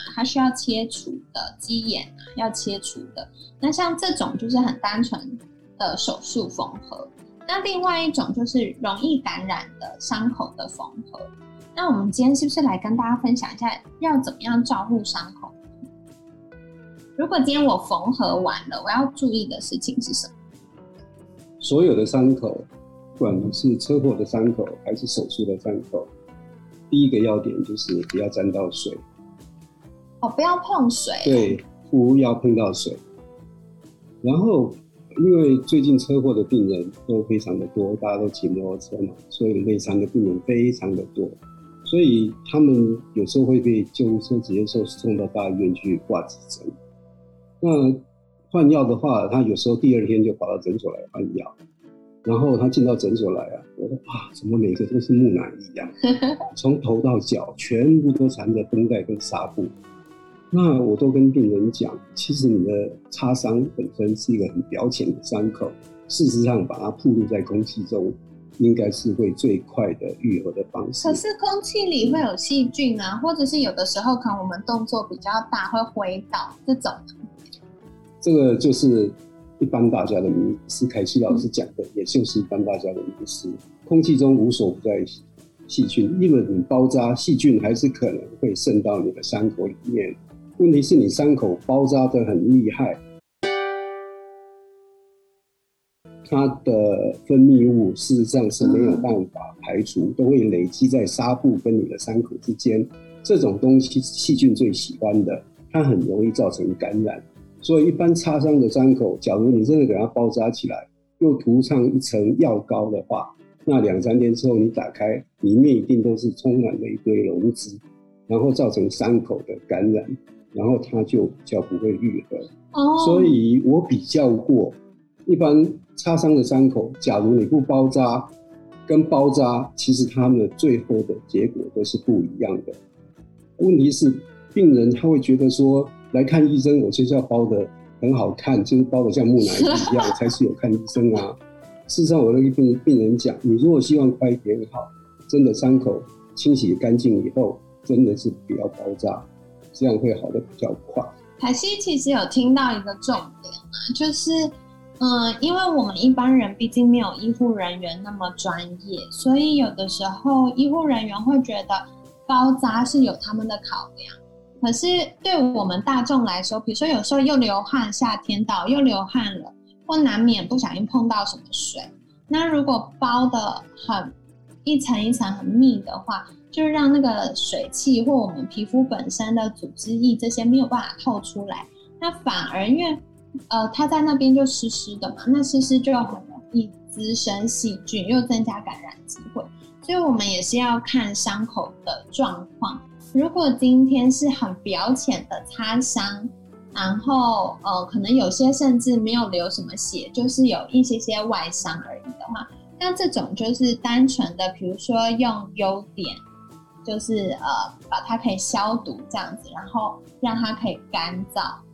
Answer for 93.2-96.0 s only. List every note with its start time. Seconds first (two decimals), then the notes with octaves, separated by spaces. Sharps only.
93.43 G4 D5 F#5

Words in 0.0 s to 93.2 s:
它需要切除的鸡眼要切除的，那像这种就是很单纯的手术缝合。那另外一种就是容易感染的伤口的缝合。那我们今天是不是来跟大家分享一下，要怎么样照顾伤口？如果今天我缝合完了，我要注意的事情是什么？所有的伤口，不管是车祸的伤口还是手术的伤口，第一个要点就是不要沾到水。哦，不要碰水。对，不要碰到水。然后。因为最近车祸的病人都非常的多，大家都骑摩托车嘛，所以内伤的病人非常的多，所以他们有时候会被救护车直接送送到大医院去挂急诊。那换药的话，他有时候第二天就跑到诊所来换药，然后他进到诊所来啊，我说哇，怎么每个都是木乃伊样，从头到脚全部都缠着绷带跟纱布。那我都跟病人讲，其实你的擦伤本身是一个很表浅的伤口，事实上把它暴露在空气中，应该是会最快的愈合的方式。可是空气里会有细菌啊，或者是有的时候可能我们动作比较大会回倒这种。这个就是一般大家的迷思，凯西老师讲的，也就是一般大家的迷思。空气中无所不在细菌，因为你包扎，细菌还是可能会渗到你的伤口里面。问题是你伤口包扎的很厉害，